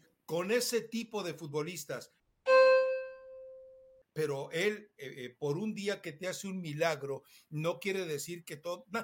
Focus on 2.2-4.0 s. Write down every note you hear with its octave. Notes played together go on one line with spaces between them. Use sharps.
C5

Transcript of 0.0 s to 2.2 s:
con ese tipo de futbolistas.